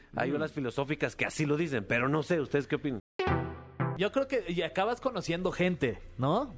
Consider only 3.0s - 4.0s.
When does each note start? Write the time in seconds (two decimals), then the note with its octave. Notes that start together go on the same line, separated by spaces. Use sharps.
3.19 F#4
3.27 E2 C3 E3 G4
3.80 C3 E3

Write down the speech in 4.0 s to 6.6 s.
Yo creo que y acabas conociendo gente, ¿no?